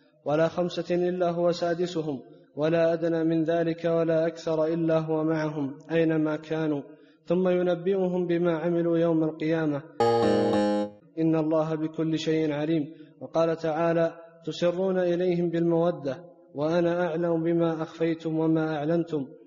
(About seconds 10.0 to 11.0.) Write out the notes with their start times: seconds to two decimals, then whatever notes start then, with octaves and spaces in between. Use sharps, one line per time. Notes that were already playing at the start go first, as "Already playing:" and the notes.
Already playing: A#2 G#4
10.23 G#2
10.53 G#2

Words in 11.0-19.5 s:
إن الله بكل شيء عليم. وقال تعالى تسرون إليهم بالمودة. وأنا أعلم بما أخفيتم وما أعلنتم